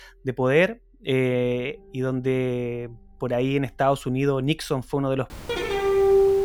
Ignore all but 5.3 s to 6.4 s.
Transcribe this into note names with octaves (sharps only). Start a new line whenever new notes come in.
A#4
F4
A4
G4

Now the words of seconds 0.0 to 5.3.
de poder eh, y donde por ahí en Estados Unidos Nixon fue uno de los